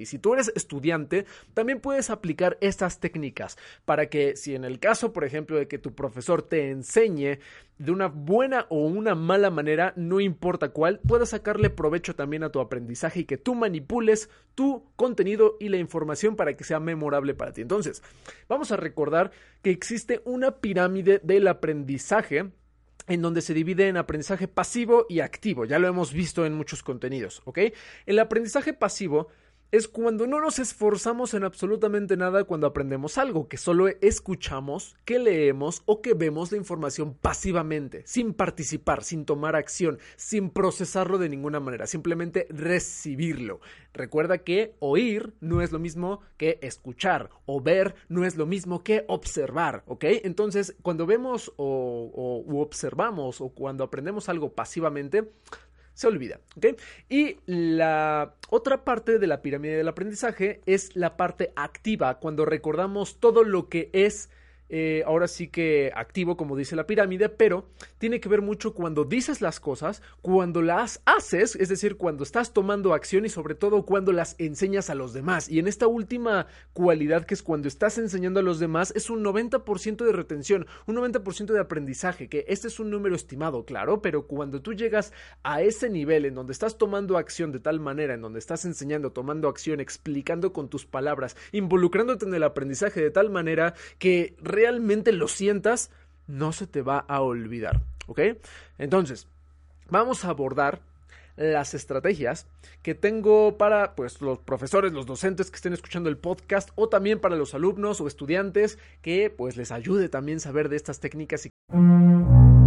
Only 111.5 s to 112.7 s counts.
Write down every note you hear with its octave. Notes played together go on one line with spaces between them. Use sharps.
F3
B1